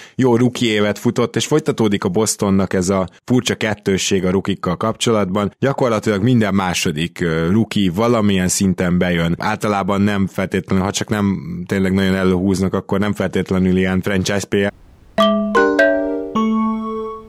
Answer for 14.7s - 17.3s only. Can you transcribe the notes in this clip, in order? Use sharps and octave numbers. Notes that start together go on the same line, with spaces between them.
G#3 E5 D6 G7
D4 G4 A#4 C6 F#6
C#5 E5 G6
A3 A4 C#6